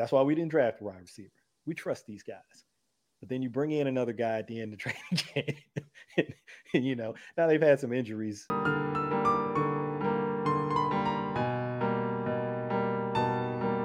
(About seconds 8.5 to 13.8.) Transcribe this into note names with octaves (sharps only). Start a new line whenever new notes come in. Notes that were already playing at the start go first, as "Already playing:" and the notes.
Already playing: D3 G3 A#3 D#6
D3 F6
E6
G3 A#3
D6
D3 C#6
G3 A#3
D3 C6
C6
B5
G3 A#3
A#5
B2 G#5
G3 A#3
B2
G3 A#3
B2 A5
G3 A#3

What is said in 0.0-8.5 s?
That's why we didn't draft a wide receiver. We trust these guys. But then you bring in another guy at the end of training camp. and, and, you know, now they've had some injuries